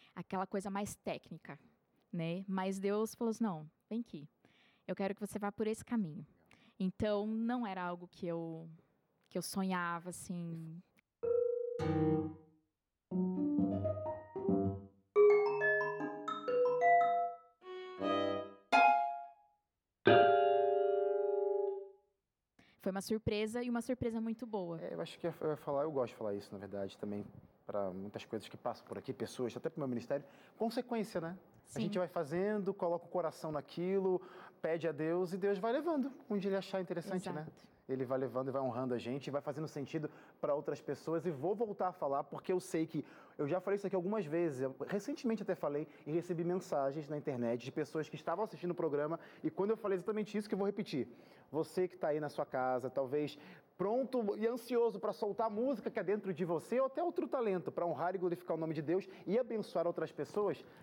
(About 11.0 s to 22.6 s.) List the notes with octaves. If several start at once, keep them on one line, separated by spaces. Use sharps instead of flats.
A#4 B4
F#2 D#3 E3
F#3
D4
G2
D#5
D#5
A#5
G4
G2
G#4
G5
A#5
D#5
B5
D4
E6
B4
B5
F5
E6
F#4
G2 E4 D#5
F5 G#5
G4 G#4 D5 F5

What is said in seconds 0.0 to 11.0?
aquela coisa mais técnica. Né? Mas Deus falou assim: não, vem aqui, eu quero que você vá por esse caminho. Então, não era algo que eu que eu sonhava, assim.